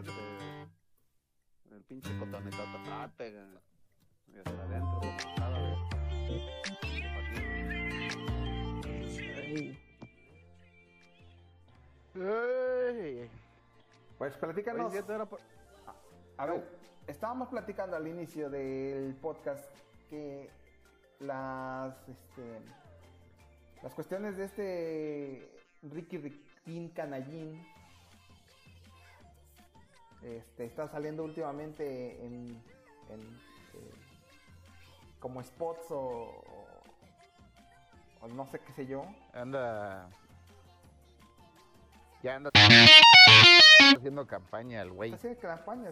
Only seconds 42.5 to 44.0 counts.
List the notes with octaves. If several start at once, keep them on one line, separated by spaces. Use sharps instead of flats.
G#2
A#2
D#4
A#5
F#5
A2
F4
D#5
C#4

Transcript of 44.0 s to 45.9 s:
haciendo campaña el güey. Así de campaña,